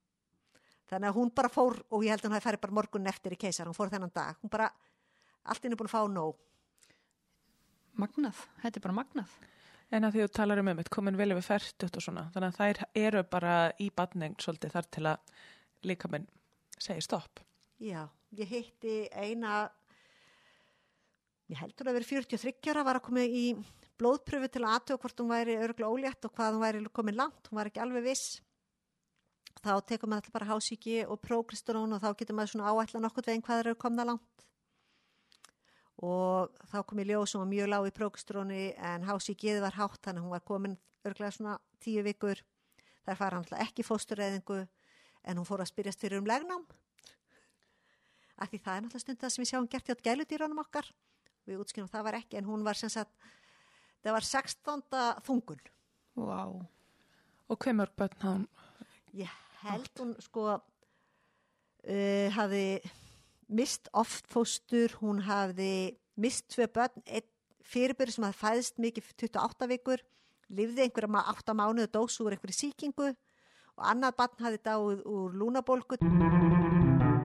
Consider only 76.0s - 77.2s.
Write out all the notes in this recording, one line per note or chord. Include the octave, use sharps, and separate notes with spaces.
E3
F3
E3
F3
E3
F3
E3
F3
C3 E3
B2 D3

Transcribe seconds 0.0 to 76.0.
þannig að hún bara fór og ég held að hún hafi farið bara morgun eftir í keisara hún fór þennan dag, hún bara allt inn er búin að fá nóg Magnað, þetta er bara magnað. En að því þú talar um einmitt komin vel við færtut og svona, þannig að þær eru bara í badning svolítið þar til að líka minn segi stopp. Já, ég hitti eina, ég heldur að vera 43 ára, var að koma í blóðpröfu til að aðtöða hvort hún væri örgulega ólétt og hvað hún væri komin langt, hún var ekki alveg viss. Þá tekum maður alltaf bara hásíki og prókristurón og þá getur maður svona áætla nokkurt veginn hvað eru komna langt. Og þá kom ég ljóð sem var mjög lág í prókistróni en hásíkið var hátt þannig að hún var komin örgulega svona tíu vikur. Þar fara hann alltaf ekki fóstureyðingu en hún fór að spyrjast fyrir um legnám af því það er náttúrulega stundar sem við sjáum gert hjá gæludýrunum okkar við útskynum það var ekki en hún var sem sagt það var 16. þungun Vá. Og hver mörg börn hann? Ég held hún sko uh, hafði mist oft fóstur hún hafði mist tvö börn einn fyrirbyrði sem hafði fæðist mikið 28 vikur lifði einhverja 8 mánuðu dós úr einhverju síkingu og annað barn hafði dáið úr lúnabólgu